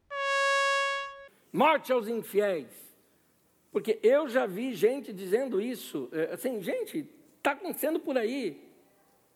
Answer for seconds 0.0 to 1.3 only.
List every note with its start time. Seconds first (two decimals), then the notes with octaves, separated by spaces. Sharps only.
0.13 C#5